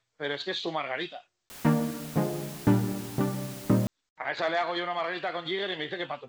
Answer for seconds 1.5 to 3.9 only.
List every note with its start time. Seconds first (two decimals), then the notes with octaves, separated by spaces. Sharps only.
1.65 D#3 A#3 D4
2.16 D3 F3 G#3
2.67 A#2 G3 D4
3.18 C3 G3 D4
3.70 A#2 G3 C4 D#4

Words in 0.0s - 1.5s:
pero es que es su margarita.